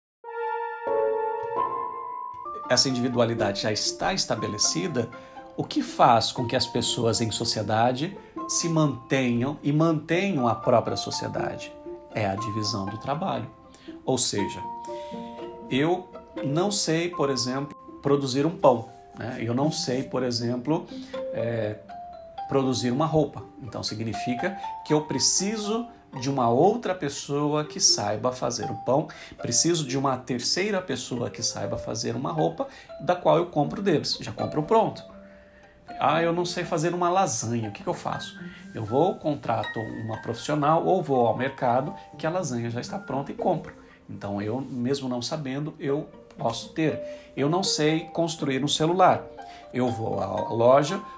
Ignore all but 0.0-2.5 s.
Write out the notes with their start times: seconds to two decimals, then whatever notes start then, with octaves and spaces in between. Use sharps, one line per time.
0.24 A#4 A5
0.87 A4 C#5
1.56 B5 C6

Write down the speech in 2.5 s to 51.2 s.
essa individualidade já está estabelecida, o que faz com que as pessoas em sociedade se mantenham e mantenham a própria sociedade? É a divisão do trabalho. Ou seja, eu não sei, por exemplo, produzir um pão. Né? Eu não sei, por exemplo, é, produzir uma roupa. Então significa que eu preciso de uma outra pessoa que saiba fazer o pão, preciso de uma terceira pessoa que saiba fazer uma roupa, da qual eu compro deles. Já compro pronto. Ah, eu não sei fazer uma lasanha, o que, que eu faço? Eu vou, contrato uma profissional ou vou ao mercado que a lasanha já está pronta e compro. Então eu, mesmo não sabendo, eu posso ter. Eu não sei construir um celular. Eu vou à loja,